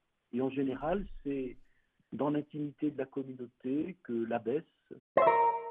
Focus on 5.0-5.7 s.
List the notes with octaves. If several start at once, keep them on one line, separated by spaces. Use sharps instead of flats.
C5
E5
A#4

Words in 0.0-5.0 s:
Et en général, c'est dans l'intimité de la communauté que l'abbesse